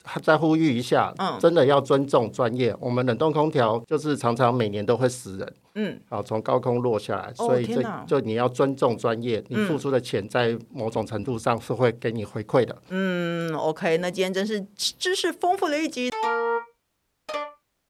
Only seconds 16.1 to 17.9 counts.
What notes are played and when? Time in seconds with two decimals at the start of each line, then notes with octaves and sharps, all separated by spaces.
16.12 A4
16.23 A#3 A#4
17.29 D#5
17.34 D4 D5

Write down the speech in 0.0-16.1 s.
再呼吁一下，嗯，真的要尊重专业。我们冷冻空调就是常常每年都会死人。嗯。好，从高空落下来，所以这就你要尊重专业，你付出的钱在某种程度上是会给你回馈的。嗯，OK，那今天真是知识丰富的一集。